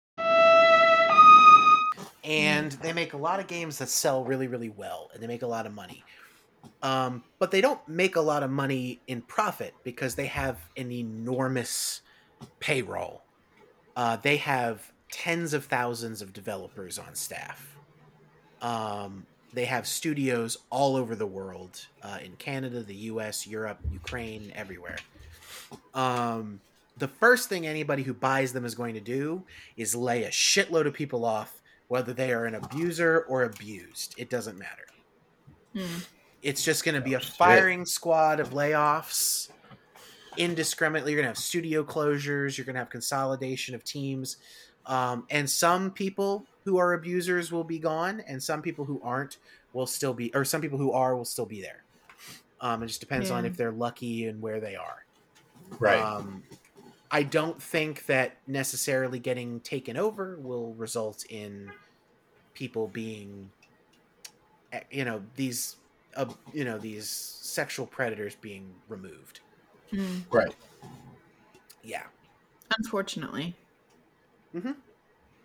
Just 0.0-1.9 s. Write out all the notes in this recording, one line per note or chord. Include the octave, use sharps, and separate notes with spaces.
E5
D#6